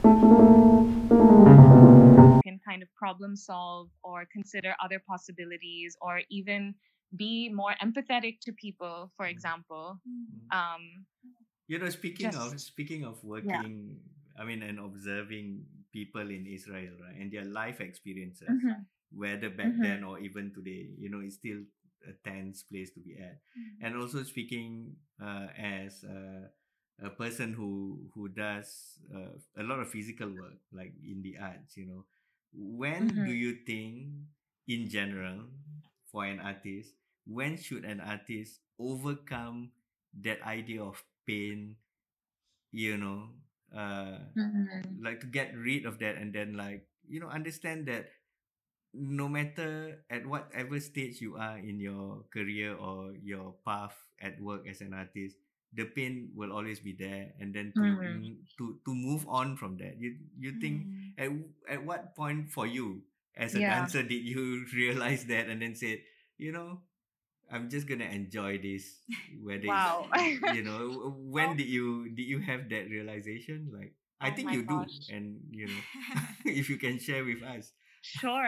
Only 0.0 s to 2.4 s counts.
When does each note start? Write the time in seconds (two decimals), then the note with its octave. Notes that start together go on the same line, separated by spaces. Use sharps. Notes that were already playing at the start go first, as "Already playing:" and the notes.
0.04 A3
0.23 A3
0.31 A#3
0.39 A3
1.11 A#3
1.20 A3
1.29 G#3
1.38 G3
1.46 C#3
1.58 C3
1.71 B2
1.82 A#2
2.17 C3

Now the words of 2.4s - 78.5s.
can kind of problem solve or consider other possibilities, or even be more empathetic to people. For Mm. example, mm. um, you know speaking of speaking of working i mean and observing people in israel right and their life experiences mhm, whether back Mhm. then or even today you know it's still a tense place to be at and also speaking uh, as a, a person who who does uh, a lot of physical work like in the arts you know when do Mhm. you think in general for an artist when should an artist overcome that idea of pain you know uh mhm. like to get rid of that and then like you know understand that no matter at whatever stage you are in your career or your path at work as an artist the pain will always be there and then to Mhm. to to move on from that you you think Mm. at at what point for you as a Yeah. dancer did you realize that and then said you know i'm just gonna enjoy this whether Wow. you know when Oh. did you did you have that realization like i Oh think you do and you know if you can share with us Sure,